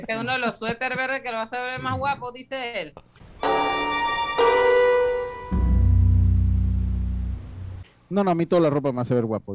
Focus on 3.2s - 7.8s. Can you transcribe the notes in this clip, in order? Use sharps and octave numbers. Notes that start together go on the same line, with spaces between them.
D3 F#3 G5 A#5 D6
G4 A#4 B4
B1 F#2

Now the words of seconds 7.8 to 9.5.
No, no, a mí toda la ropa me hace ver guapo.